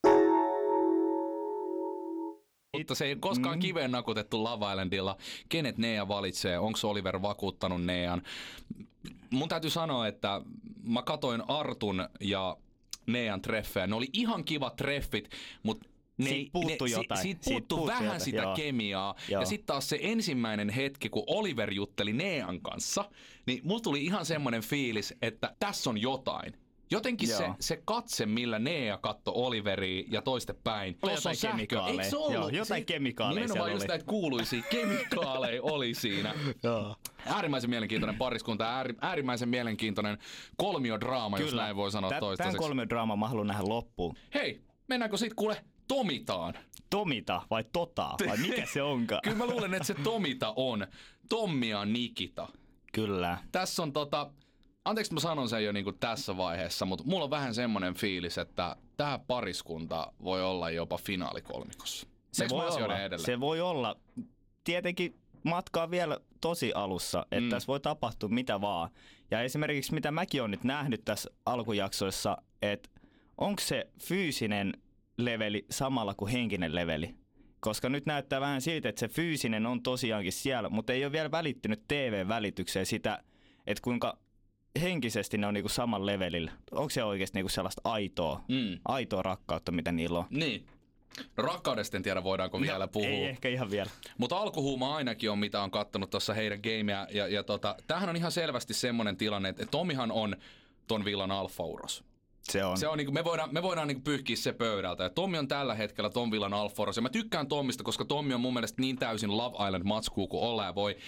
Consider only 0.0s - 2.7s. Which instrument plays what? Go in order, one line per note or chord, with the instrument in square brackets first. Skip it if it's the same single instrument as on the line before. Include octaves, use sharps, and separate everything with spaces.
[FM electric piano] E4 F#4 G#4 C#5 A5 A#5